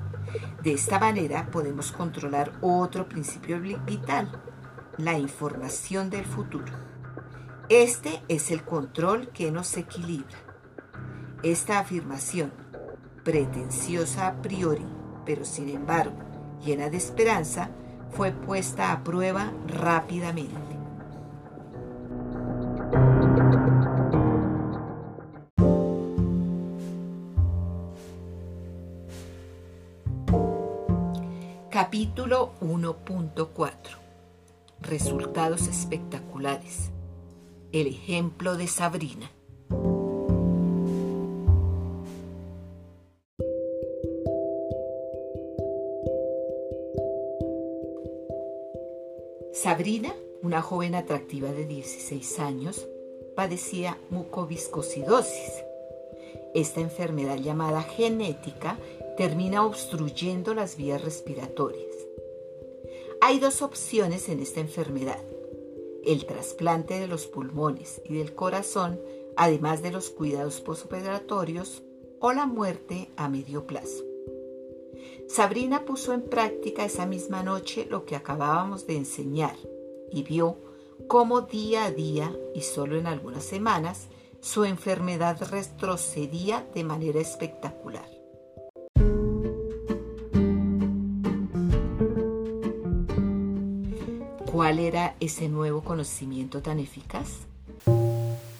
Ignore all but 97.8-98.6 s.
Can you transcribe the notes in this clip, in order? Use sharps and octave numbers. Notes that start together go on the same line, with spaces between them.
A#2